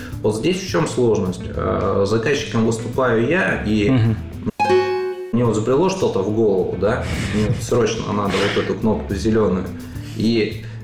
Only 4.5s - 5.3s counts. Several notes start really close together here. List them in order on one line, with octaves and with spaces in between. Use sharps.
G#5 C5 F#4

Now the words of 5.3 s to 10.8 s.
мне вот забрело что-то в голову, да, мне срочно надо вот эту кнопку зеленую. И